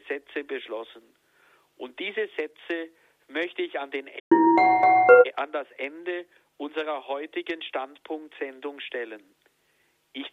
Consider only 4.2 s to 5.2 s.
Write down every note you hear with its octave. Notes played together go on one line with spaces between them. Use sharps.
E4
F#5
F#5
B4